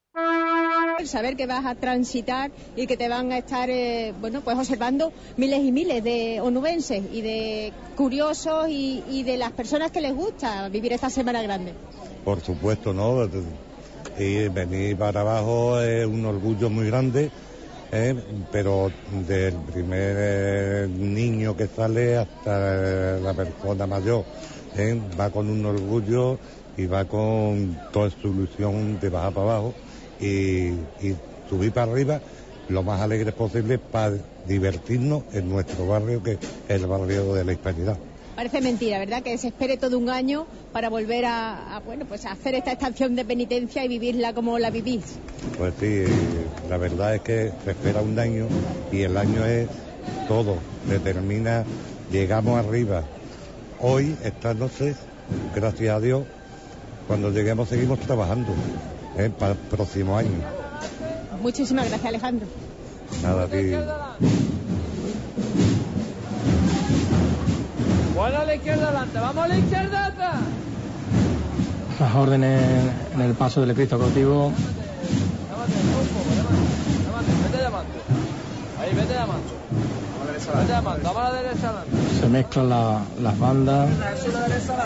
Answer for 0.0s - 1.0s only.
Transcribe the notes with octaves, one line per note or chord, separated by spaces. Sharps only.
E4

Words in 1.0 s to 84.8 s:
El saber que vas a transitar y que te van a estar, eh, bueno, pues observando miles y miles de onubenses y de curiosos y, y de las personas que les gusta vivir esta Semana Grande. Por supuesto, ¿no? Y venir para abajo es un orgullo muy grande, ¿eh? pero del primer eh, niño que sale hasta la persona mayor, ¿eh? va con un orgullo y va con toda su ilusión de bajar para abajo y, y subir para arriba lo más alegre posible para divertirnos en nuestro barrio, que es el barrio de la Hispanidad. Parece mentira, ¿verdad? Que se espere todo un año para volver a, a, bueno, pues a hacer esta estación de penitencia y vivirla como la vivís. Pues sí, la verdad es que se espera un año y el año es todo, determina, llegamos arriba. Hoy, esta noche, gracias a Dios, cuando lleguemos seguimos trabajando ¿eh? para el próximo año. Muchísimas gracias, Alejandro. Nada, a ti. Bueno, a la izquierda adelante, vamos a la izquierda atrás. las órdenes en el paso del Cristo cautivo. Vete llamando. Ahí, vete llamando. Vete llamando, Se mezclan la- las bandas.